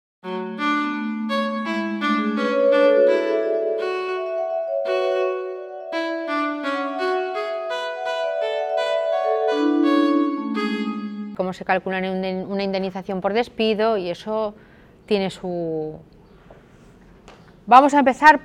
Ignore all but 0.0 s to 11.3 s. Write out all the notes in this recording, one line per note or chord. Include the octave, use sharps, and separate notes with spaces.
F#3 A3
D4
B3
A3
C#5
G#3 E4
A3 D4
G#4
C#4 B4
C#5
C#5
D4 C#5
A4
F#4
E4 G#4
A4
E5
D5
F#4
E5
E5
F#5
E5
C#5
F#4 B4
D5
F#5
E5
E4 D5
E5
D4
C#4
F#5
E5
F#5
F#4
G#4 E5
B4
F#5
B4 E5
D5
A4 D5
F#5
E5
B4 D5
E5
C#5 F#5
A4
A4
D4 B4
E4
D4
C#4 C#5
C#4
C#4
A3
G#3 G#4
G#3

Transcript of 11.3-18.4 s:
cómo se calcula una indemnización por despido y eso tiene su... Vamos a empezar